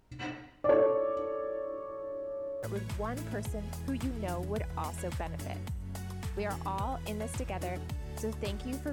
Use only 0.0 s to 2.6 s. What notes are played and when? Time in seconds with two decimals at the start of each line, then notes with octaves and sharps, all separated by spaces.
0.64 D5
0.69 A4 C#5